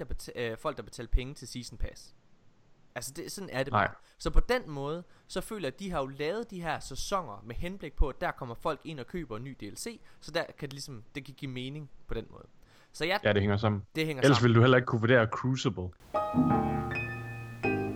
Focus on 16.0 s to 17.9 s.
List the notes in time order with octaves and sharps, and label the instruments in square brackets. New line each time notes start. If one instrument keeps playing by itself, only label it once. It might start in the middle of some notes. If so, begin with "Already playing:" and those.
[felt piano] D#5 [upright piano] G#5 D#6
[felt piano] B1 F2 D#3
[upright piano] D2 [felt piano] A#2 G5
[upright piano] A6 D#7
[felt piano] G#1 [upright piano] G4 D#7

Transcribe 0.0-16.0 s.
beta- øh, folk, der betalte penge til Season Pass. Altså, det, sådan er det Nej. bare. Så på den måde, så føler jeg, at de har jo lavet de her sæsoner med henblik på, at der kommer folk ind og køber en ny DLC, så der kan det ligesom, det kan give mening på den måde. Så ja, Ja, det hænger sammen. det hænger Ellers sammen. ville du heller ikke kunne vurdere Crucible.